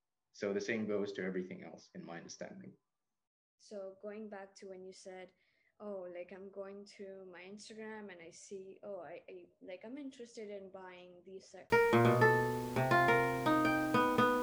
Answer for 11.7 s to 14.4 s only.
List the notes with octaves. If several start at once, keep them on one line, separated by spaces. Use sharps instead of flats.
A#4
A#2
B2
A4
C3
F4
A#4
D#4
G5
B3
B3